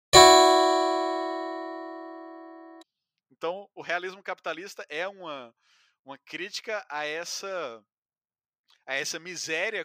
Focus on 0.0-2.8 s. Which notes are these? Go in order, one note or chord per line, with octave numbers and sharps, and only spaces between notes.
E4 F#4 D5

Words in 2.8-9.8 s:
Então, o realismo capitalista é uma, uma crítica a essa, a essa miséria